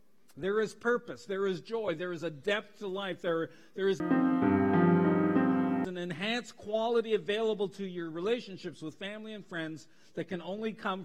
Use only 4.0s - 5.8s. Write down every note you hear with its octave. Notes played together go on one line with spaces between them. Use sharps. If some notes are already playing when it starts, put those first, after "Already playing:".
Already playing: F3 D#4
C4
G2
F3
D#4
C4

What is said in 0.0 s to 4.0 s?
there is purpose, there is joy, there is a depth to life, there, there is